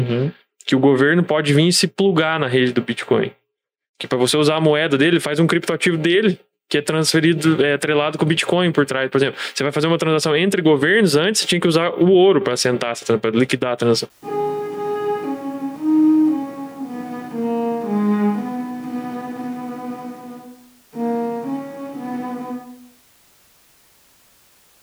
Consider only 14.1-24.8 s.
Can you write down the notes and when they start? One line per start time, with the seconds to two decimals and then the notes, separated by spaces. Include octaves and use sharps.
14.25 G#4
14.77 G#4
15.28 C#4
15.80 D#4
16.31 C#4
16.83 B3
17.35 A#3
17.87 G#3
18.38 B3
18.89 B3
19.41 B3
20.95 A#3
21.47 C#4
21.98 B3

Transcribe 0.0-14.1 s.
Uhum. Que o governo pode vir e se plugar na rede do Bitcoin. Que para você usar a moeda dele, faz um criptoativo dele que é transferido, é atrelado com o Bitcoin por trás. Por exemplo, você vai fazer uma transação entre governos, antes você tinha que usar o ouro para assentar, para liquidar a transação.